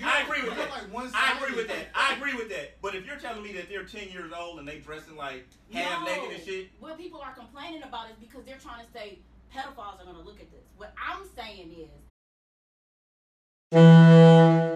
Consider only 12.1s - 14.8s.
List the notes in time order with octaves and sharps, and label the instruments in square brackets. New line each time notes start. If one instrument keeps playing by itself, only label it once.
[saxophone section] E3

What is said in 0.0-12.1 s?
I agree with that. I agree with that. I agree with that. But if you're telling me that they're 10 years old and they dressing like half naked and shit, What people are complaining about is because they're trying to say pedophiles are going to look at this. What I'm saying is,